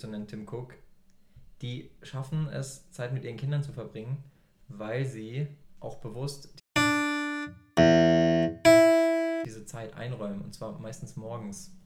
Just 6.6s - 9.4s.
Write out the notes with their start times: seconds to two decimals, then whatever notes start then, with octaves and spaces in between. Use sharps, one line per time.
6.76 D4
7.77 E2
8.65 E4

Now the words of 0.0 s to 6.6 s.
zu nennen, Tim Cook, die schaffen es, Zeit mit ihren Kindern zu verbringen, weil sie auch bewusst